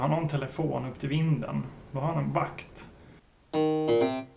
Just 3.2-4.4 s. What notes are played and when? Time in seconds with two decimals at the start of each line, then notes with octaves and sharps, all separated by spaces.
3.54 D#3
3.88 A#2
4.01 C3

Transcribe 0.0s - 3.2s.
Han har en telefon upp till vinden. Då har han en vakt.